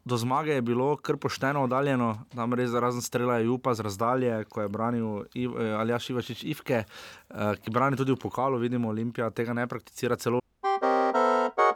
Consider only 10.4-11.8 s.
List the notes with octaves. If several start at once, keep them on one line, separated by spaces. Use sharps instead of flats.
G4 G5 C6
C4 G4 A#4 C5 C#5 D#5
B3 A4 C5 E5 A#5 F6
F#4 G#4 A#4 C#5 D#5 F#5